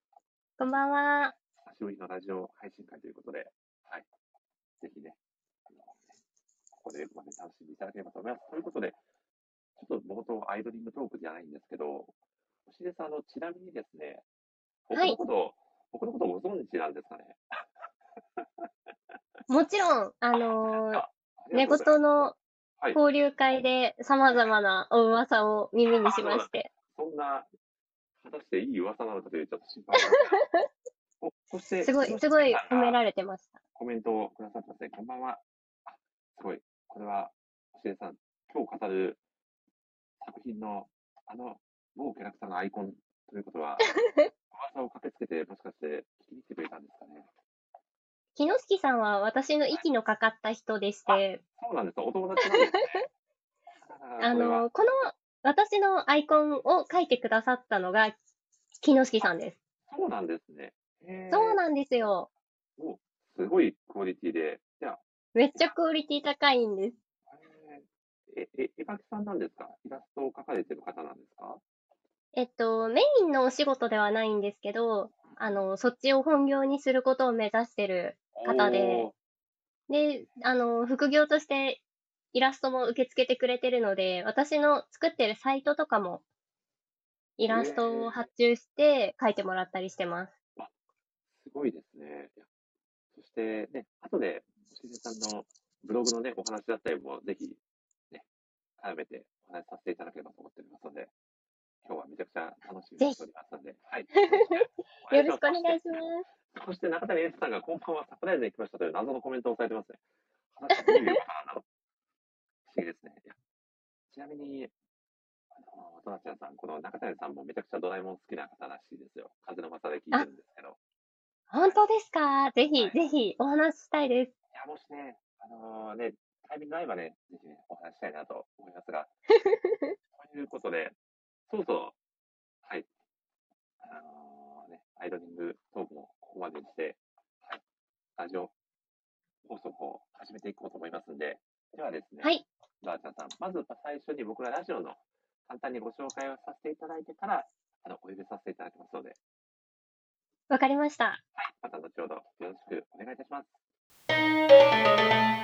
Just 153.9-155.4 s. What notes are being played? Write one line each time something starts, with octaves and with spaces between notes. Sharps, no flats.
D#4
C#4
D4
A3
G#3
A3
A3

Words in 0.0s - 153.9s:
こんばんは。久しぶりのラジオ配信会ということで、はい。ぜひね、ここでまで楽しんでいただければと思います。ということで、ちょっと冒頭アイドリングトークじゃないんですけど、星出さん、あの、ちなみにですね、僕のこと、僕のことご存知なんですかね？もちろん、あのーあ寝言のはい。交流会で様々なお噂を耳にしまして。そんな、果たしていい噂なのかというちょっと心配して、 すごい、すごい褒められれてました。コメントをくださってますね。こんばんは。あ、すごい。これは、星出さん、今日語る作品の、あの、某キャラクターのアイコンということは、噂を駆けつけて、もしかして聞きに来てくれたんですかね。木之助さんは私の息のかかった人でして、そうなんです。お友達なんですね。あのーこの私のアイコンを書いてくださったのが木之助さんです。そうなんですね。そうなんですよ。おすごいクオリティで。じゃあ、めっちゃクオリティ高いんです。えーえ、え、絵描きさんなんですか？イラストを描かれてる方なんですか？えっと、メインのお仕事ではないんですけど、あの、そっちを本業にすることを目指してる方でで、あの、副業としてイラストも受け付けてくれてるので、私の作ってるサイトとかもイラストを発注して書いてもらったりしてます。すごいですね。そしてね、後で、しずさんのブログのね、お話だったりも、ぜひ、ね、絡めてお話しさせていただければと思っておりますので、今日はめちゃくちゃ楽しみにしておりますので、はい。よろしくお願いします。そして中谷エスさんがこんばんはサプライズで来ましたという謎のコメントをされてますね。果たしてどういうことなんだろう。不思議ですね。ちなみに、あの、トラちゃんさん、この中谷さんもめちゃくちゃドラえもん好きな方らしいですよ。風の正で聞いてるんですけど。本当ですか？ぜひ、はいぜひ、お話ししたいです。いや、もしね、あのね、タイミング合えばね、ぜひね、お話ししたいなと思いますが、ということで、そろそろ、はい、あのね、アイドリングトークもここまでにして、はい、ラジオ放送を始めていこうと思いますんで、ではですね、はい。ラーチャーさん、まず最初に僕がラジオの簡単にご紹介をさせていただいてから、あの、お呼びさせていただきますので、わかりました。はい、また後ほどよろしくお願いいたします。